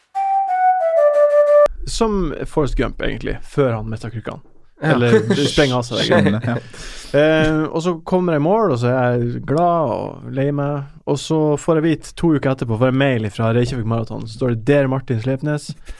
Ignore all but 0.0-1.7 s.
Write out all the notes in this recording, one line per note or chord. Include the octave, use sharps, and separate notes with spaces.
G5
F#5
E5
D5
D5
D5
D5